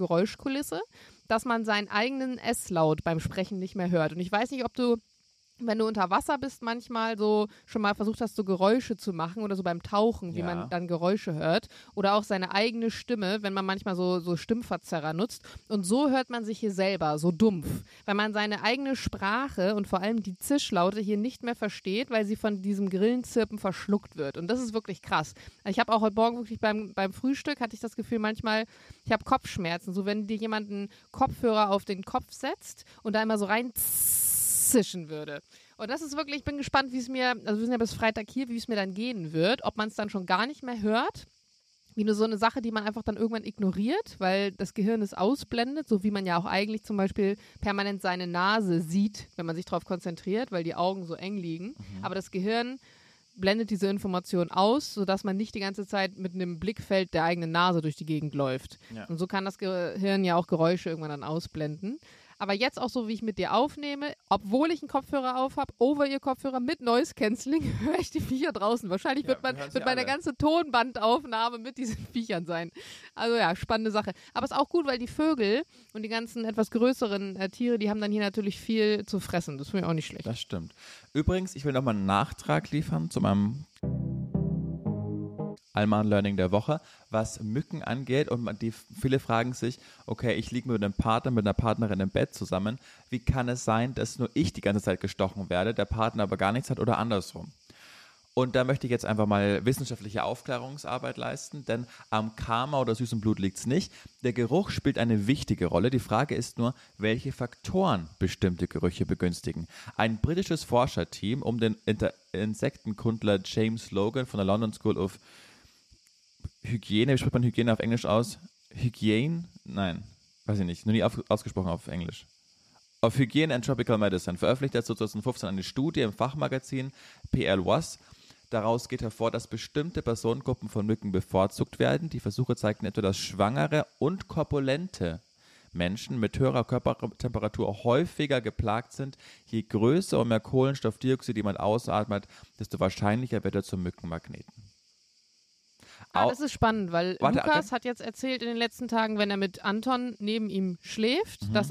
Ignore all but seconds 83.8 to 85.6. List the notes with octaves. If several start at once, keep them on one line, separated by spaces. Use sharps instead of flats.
D2 C3 E3 G3
D2 C3 E3 G3
G#2 D#3 G#3
D#3 G#3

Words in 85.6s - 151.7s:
Alman Learning der Woche, was Mücken angeht. Und die, viele fragen sich, okay, ich liege mit einem Partner, mit einer Partnerin im Bett zusammen. Wie kann es sein, dass nur ich die ganze Zeit gestochen werde, der Partner aber gar nichts hat oder andersrum? Und da möchte ich jetzt einfach mal wissenschaftliche Aufklärungsarbeit leisten, denn am Karma oder süßem Blut liegt's nicht. Der Geruch spielt eine wichtige Rolle. Die Frage ist nur, welche Faktoren bestimmte Gerüche begünstigen. Ein britisches Forscherteam um den Insektenkundler James Logan von der London School of Hygiene, wie spricht man Hygiene auf Englisch aus? Hygiene? Nein, weiß ich nicht, nur nie auf, ausgesprochen auf Englisch auf Hygiene and Tropical Medicine veröffentlicht er 2015 eine Studie im Fachmagazin PL Was. Daraus geht hervor, dass bestimmte Personengruppen von Mücken bevorzugt werden. Die Versuche zeigten etwa, dass schwangere und korpulente Menschen mit höherer Körpertemperatur häufiger geplagt sind. Je größer und mehr Kohlenstoffdioxid jemand ausatmet, desto wahrscheinlicher wird er zum Mückenmagneten. Ah, das ist spannend, weil Warte, Lukas okay. hat jetzt erzählt in den letzten Tagen, wenn er mit Anton neben ihm schläft, dass